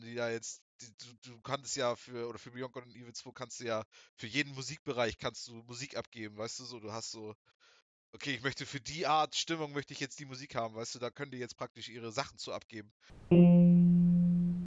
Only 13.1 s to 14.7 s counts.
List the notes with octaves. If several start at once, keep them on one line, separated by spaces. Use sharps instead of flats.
F3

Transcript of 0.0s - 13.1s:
du da jetzt, die, du, du kannst ja für, oder für Beyond Good und Evil 2 kannst du ja, für jeden Musikbereich kannst du Musik abgeben, weißt du, so, du hast so, okay, ich möchte für die Art Stimmung möchte ich jetzt die Musik haben, weißt du, da können die jetzt praktisch ihre Sachen zu abgeben.